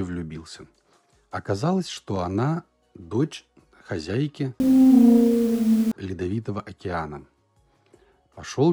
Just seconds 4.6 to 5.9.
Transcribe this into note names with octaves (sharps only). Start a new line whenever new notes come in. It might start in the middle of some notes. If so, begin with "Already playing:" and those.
Already playing: C4
A#3
A3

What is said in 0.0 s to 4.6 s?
влюбился. Оказалось, что она дочь хозяйки